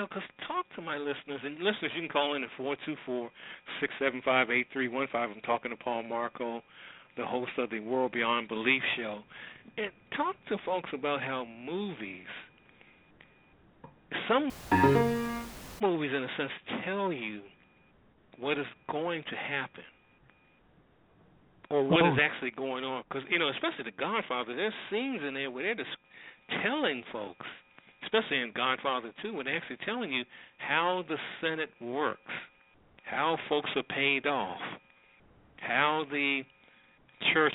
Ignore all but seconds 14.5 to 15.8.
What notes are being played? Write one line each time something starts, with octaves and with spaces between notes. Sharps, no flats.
F#2
C#3
A#3